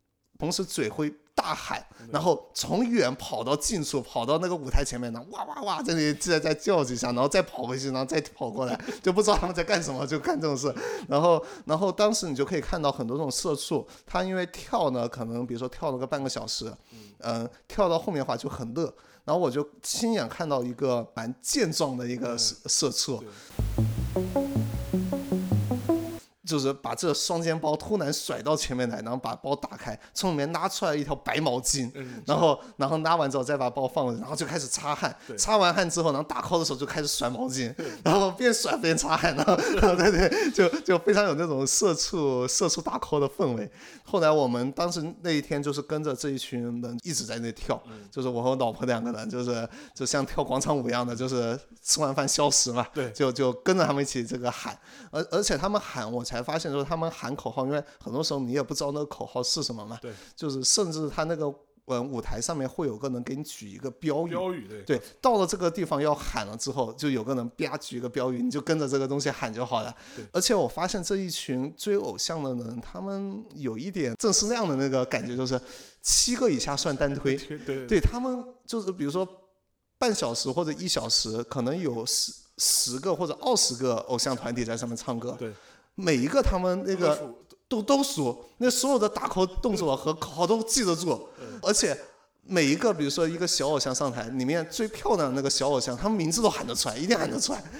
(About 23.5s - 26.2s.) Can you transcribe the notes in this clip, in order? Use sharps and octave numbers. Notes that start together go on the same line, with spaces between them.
G#1
A2
B1
F#3
C#4
A2
B1
F#3
C#4
F#3
G#2
B3
E4